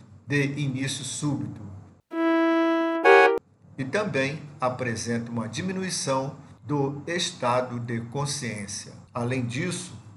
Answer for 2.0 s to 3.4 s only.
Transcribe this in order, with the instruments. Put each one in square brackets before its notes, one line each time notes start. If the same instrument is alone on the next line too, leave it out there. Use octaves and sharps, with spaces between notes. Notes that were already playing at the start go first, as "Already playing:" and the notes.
[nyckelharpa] E4
[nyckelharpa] G4 A#4 [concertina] C#5 F#5 G#5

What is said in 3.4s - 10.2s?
E também apresenta uma diminuição do estado de consciência. Além disso,